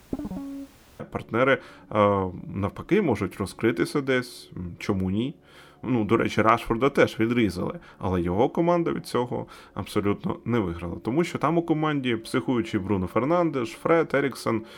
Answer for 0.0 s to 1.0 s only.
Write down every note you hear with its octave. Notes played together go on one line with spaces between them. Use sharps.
C4
D4
G#3
F#3
C#4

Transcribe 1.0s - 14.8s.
Партнери е, навпаки можуть розкритися десь. Чому ні? Ну, до речі, Рашфорда теж відрізали, але його команда від цього абсолютно не виграла. Тому що там у команді психуючий Бруно Фернандеш, Фред, Еріксон.